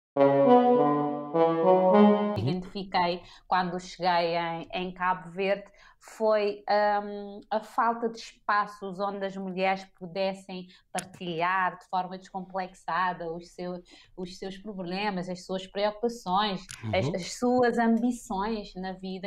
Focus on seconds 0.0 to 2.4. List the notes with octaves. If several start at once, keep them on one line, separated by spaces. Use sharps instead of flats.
C#3
B3
D3
E3
F#3
G#3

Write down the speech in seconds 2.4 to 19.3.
identifiquei quando cheguei em, em Cabo Verde foi um, a falta de espaços onde as mulheres pudessem partilhar de forma descomplexada os, seu, os seus problemas, as suas preocupações, uhum. as, as, suas ambições na vida.